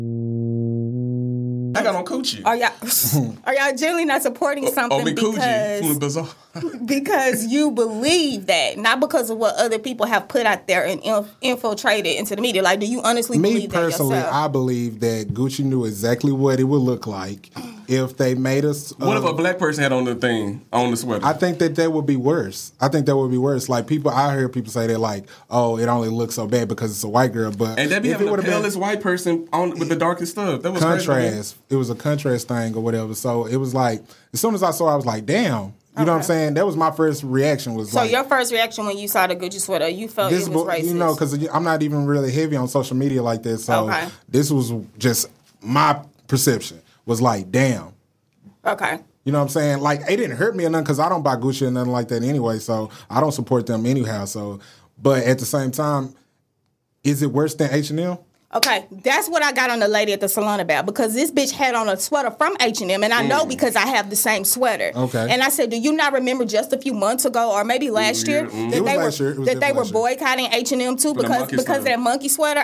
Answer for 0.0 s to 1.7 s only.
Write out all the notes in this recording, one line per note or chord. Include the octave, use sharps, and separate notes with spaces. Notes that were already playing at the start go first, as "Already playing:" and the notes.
Already playing: A#2
B2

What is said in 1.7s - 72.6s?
I got on Gucci. Are y'all are y'all genuinely not supporting oh, oh, something Oh, me Gucci from the because because you believe that, not because of what other people have put out there and inf- infiltrated into the media? Like, do you honestly Me believe that yourself? Me personally, I believe that Gucci knew exactly what it would look like if they made us. What if uh, a black person had on the thing on the sweater? I think that that would be worse. I think that would be worse. Like people, I hear people say they're like, "Oh, it only looks so bad because it's a white girl." But and that be if having it the would palest been white person on with the darkest stuff. That was crazy contrast, it was a contrast thing or whatever. So it was like, as soon as I saw, it, I was like, "Damn." You know what I'm saying? That was my first reaction. Was so like, your first reaction when you saw the Gucci sweater, you felt this it was racist. you know because I'm not even really heavy on social media like this. So Okay. this was just my perception was like, "Damn." okay. You know what I'm saying? Like it didn't hurt me or nothing because I don't buy Gucci or nothing like that anyway. So I don't support them anyhow. So, but at the same time, is it worse than H and M? Okay, that's what I got on the lady at the salon about because this bitch had on a sweater from H and M, and I know mm. because I have the same sweater. Okay. and I said, do you not remember just a few months ago, or maybe mm, last year, mm. It that they were year. That they were boycotting H and M too the because because of that monkey sweater?